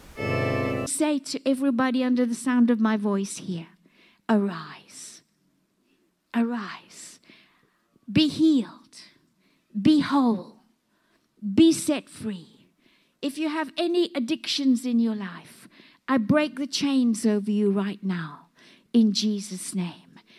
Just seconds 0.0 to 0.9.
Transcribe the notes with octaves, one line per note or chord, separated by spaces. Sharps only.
C#2 G2 B2 D3 C4 A4 D5 E5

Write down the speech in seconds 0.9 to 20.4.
say to everybody under the sound of my voice here arise. Arise. Be healed. Be whole. Be set free. If you have any addictions in your life, I break the chains over you right now in Jesus' name.